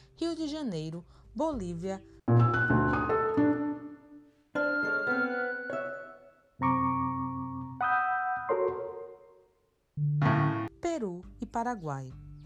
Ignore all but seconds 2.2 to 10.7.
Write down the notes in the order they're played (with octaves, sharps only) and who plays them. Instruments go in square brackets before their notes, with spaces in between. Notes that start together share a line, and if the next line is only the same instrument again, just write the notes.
[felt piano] A#2
E6
F#6
D2
D#6
A4
D4
[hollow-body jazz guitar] D4 C5 [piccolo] F6
[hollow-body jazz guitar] G#3 A4 C#5
B3 C4
[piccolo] F#6
[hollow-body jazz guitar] C#5 E5
[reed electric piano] F#2 C3 C4 A#5 C#6 D6
F#5 B5 D#6 E6 G6
F#4 A4 A#4 C#5 C6
[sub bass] D3
[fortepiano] A2 C#3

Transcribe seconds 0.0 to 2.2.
Rio de Janeiro, Bolívia,